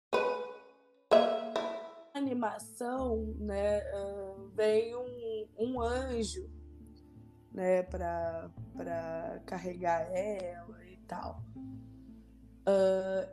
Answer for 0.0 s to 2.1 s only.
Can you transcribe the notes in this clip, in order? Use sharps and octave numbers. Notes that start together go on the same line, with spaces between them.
C#4 B4
A#3 E5
E4